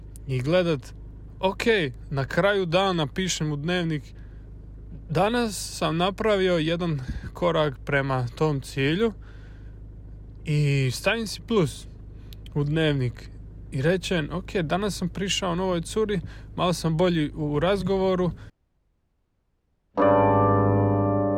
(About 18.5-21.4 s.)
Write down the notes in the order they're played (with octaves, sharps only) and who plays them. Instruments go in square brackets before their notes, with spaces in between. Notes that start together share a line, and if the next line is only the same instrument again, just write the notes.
[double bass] G#1 [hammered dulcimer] G2 C#3 D5